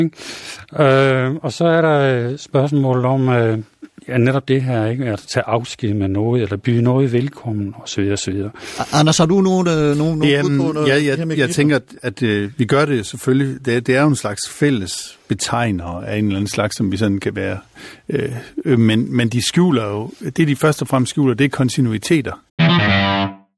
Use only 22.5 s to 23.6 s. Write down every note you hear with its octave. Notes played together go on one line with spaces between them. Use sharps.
E2
F3
G#2
G2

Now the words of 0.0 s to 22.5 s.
Ikke? Øh, og så er der øh, spørgsmålet om øh, ja, netop det her, ikke? at tage afsked med noget, eller byde noget velkommen, osv. osv. Anders, har du nogen, øh, nogen, nogen Jamen, på noget? ja, jeg, jeg mekanismer? tænker, at, at øh, vi gør det selvfølgelig. Det, er- det er jo en slags fælles betegner af en eller anden slags, som vi sådan kan være. Øh, øh, men, men de skjuler jo, det de først og fremmest skjuler, det er kontinuiteter.